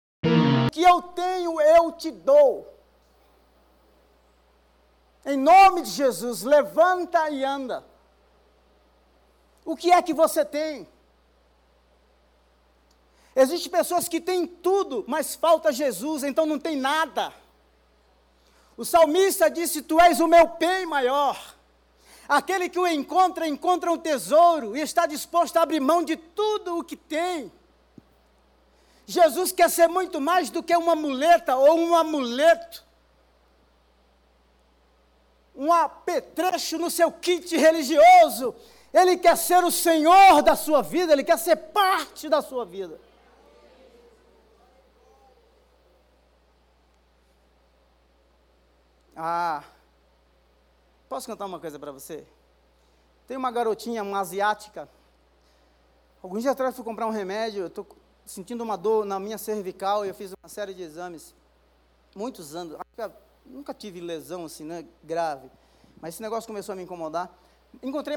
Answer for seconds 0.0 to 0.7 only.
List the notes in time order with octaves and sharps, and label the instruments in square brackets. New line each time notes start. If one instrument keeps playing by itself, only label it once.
[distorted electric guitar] E3 [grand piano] A#3 A#4
[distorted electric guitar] D#3
C#3
C3